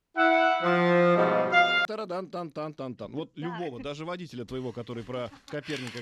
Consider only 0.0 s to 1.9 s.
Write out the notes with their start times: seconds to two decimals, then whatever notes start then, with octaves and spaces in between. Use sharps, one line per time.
0.17 E4 F#5
0.62 F3
1.16 G#2 B2 F3 G3
1.52 F5